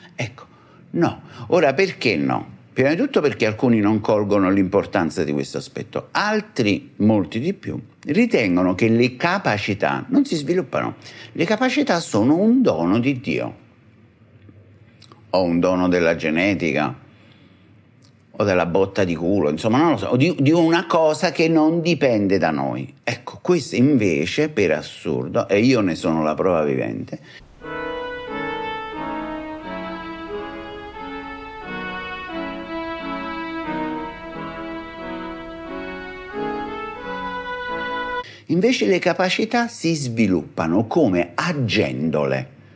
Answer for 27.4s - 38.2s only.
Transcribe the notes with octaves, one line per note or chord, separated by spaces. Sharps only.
D#3 A3 C#4 B4
D#3 G#3 C#4 A4
E3 A3 C#4 D#4
F#3 A3 C#4 E4
E3 G#3 C#4 G#4
F#3 C#4 A4
D#3 F#3 B3 F#4
F#3 A3 C#4 E4
E4
F#3 A3 C#4
D#3 F#3 B3 D#4
E4
E3 G#3 C#4
F#3 B3
F#3 C#4 F#4
D#3 A3 C#4 G#4
A4
F#3 C#4 B4
E3 A3 C#4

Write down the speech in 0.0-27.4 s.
Ecco, no. Ora perché no? Prima di tutto perché alcuni non colgono l'importanza di questo aspetto, altri, molti di più, ritengono che le capacità non si sviluppano. Le capacità sono un dono di Dio, o un dono della genetica, o della botta di culo, insomma, non lo so, o di, di una cosa che non dipende da noi. Ecco, questo invece, per assurdo, e io ne sono la prova vivente,